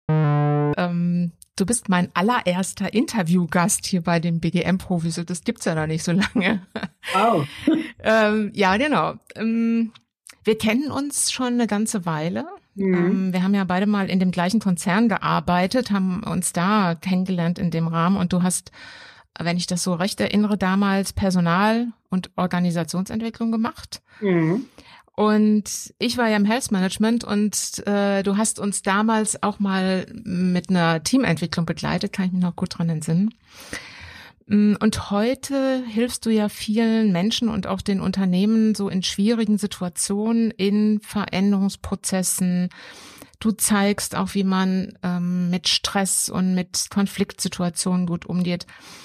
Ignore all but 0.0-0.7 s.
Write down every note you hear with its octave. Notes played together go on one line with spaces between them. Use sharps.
D#3
D3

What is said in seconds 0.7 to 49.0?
Ähm, du bist mein allererster Interviewgast hier bei den BGM-Profis. Das gibt's ja noch nicht so lange. Wow. ähm, ja, genau. Ähm, wir kennen uns schon eine ganze Weile. Mhm. Wir haben ja beide mal in dem gleichen Konzern gearbeitet, haben uns da kennengelernt in dem Rahmen und du hast, wenn ich das so recht erinnere, damals Personal- und Organisationsentwicklung gemacht. Mhm. Und ich war ja im Health Management und äh, du hast uns damals auch mal mit einer Teamentwicklung begleitet, kann ich mich noch gut dran entsinnen. Mm, und heute hilfst du ja vielen Menschen und auch den Unternehmen so in schwierigen Situationen, in Veränderungsprozessen. Du zeigst auch, wie man ähm, mit Stress und mit Konfliktsituationen gut umgeht.